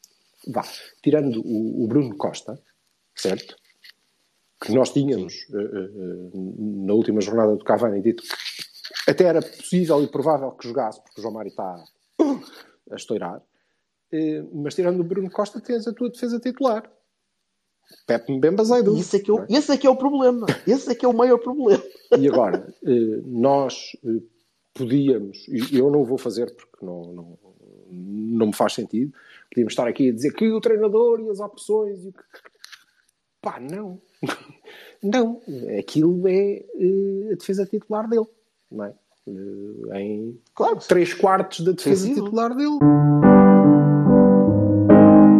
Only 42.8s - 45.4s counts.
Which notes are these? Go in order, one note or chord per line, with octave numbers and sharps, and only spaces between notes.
D3
G3 B3 D4
D3
G3 B3 D4
G#2
D#3 G#3 C4 D#4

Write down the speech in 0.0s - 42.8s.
vá, tirando o, o Bruno Costa, certo? Que nós tínhamos uh, uh, na última jornada do Cavani dito que até era possível e provável que jogasse, porque o João Mário está a estourar. Eh, mas tirando o Bruno Costa, tens a tua defesa titular. Pepe Mbemba Zaidu. Isso é que eu, é? Esse é que é o problema. Esse é que é o maior problema. E agora, eh, nós eh, podíamos, e eu não vou fazer porque não, não, não me faz sentido, podíamos estar aqui a dizer que o treinador e as opções e o que... Pá, não. Não. Aquilo é a defesa titular dele. Não é? Em claro. três quartos da defesa titular dele.